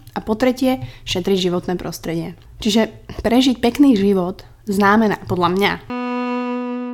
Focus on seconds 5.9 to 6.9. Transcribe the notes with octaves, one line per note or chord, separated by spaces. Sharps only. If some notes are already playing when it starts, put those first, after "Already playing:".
Already playing: B3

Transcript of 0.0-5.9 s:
A po tretie, šetriť životné prostredie. Čiže prežiť pekný život znamená, podľa mňa,